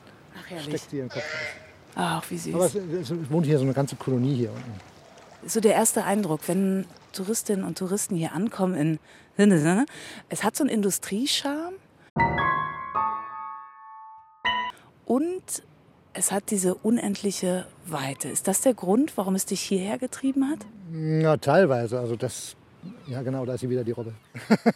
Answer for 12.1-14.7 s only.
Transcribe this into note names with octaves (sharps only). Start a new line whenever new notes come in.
D#1 C2 A#5 B6
C6 C#6 G#6
A5 C#6 D#6
B5 A#6 B6 F7 F#7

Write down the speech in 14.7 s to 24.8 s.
und es hat diese unendliche Weite. Ist das der Grund, warum es dich hierher getrieben hat? Ja, teilweise. Also das, ja genau, da ist sie wieder die Robbe.